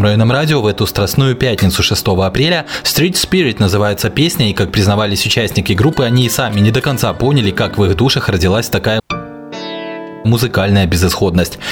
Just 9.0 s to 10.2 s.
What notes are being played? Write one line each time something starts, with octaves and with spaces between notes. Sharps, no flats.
D3 A#3 D6
F#3 A3 E4